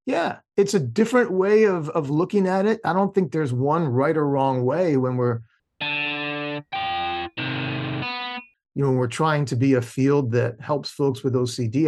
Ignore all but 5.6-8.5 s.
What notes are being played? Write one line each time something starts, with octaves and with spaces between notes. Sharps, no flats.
D3
F4 G5
C3 D#3
B3